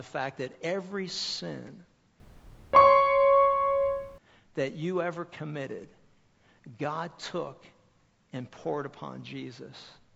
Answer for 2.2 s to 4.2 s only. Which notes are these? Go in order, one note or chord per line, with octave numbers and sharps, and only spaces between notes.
C#5 C6 C#6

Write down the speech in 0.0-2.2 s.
fact that every sin